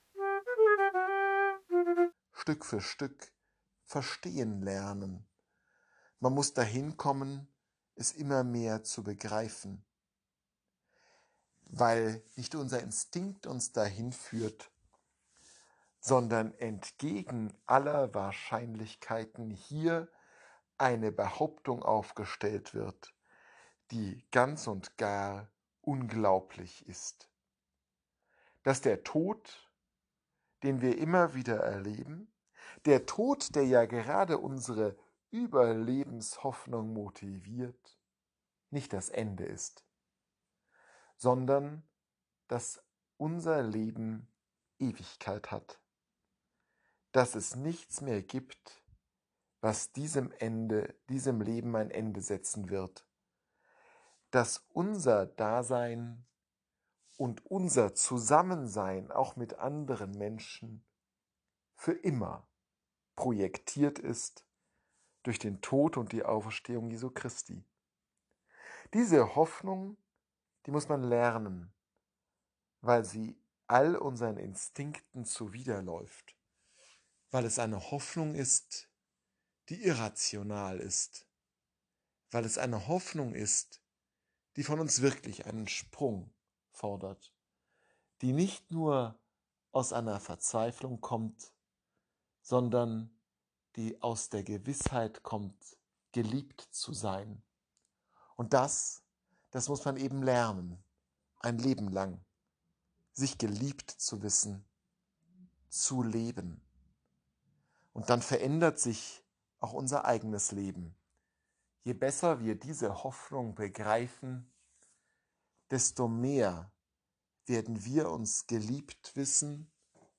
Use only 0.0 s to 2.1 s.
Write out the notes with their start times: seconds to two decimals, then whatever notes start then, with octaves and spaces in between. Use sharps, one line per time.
0.16 G4
0.46 B4
0.57 A4
0.66 G#4
0.77 G4
0.93 F#4
1.07 G4
1.70 F4
1.84 F4
1.95 F4